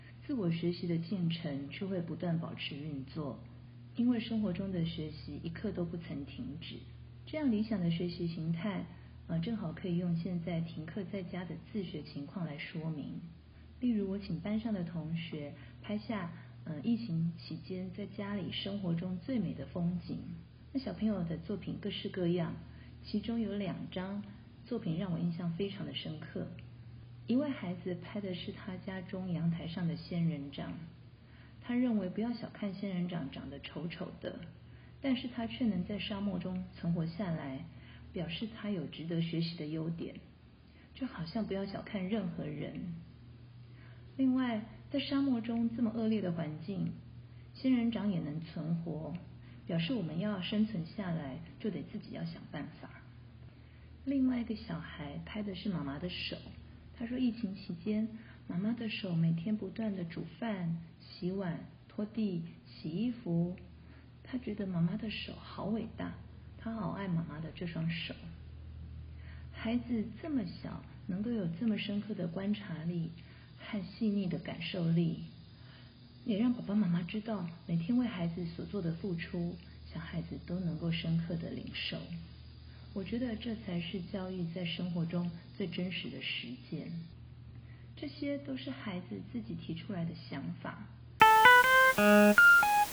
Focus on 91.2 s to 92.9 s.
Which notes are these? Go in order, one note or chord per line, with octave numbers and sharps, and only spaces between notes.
A4
B4
C5
G#3
F6
G#5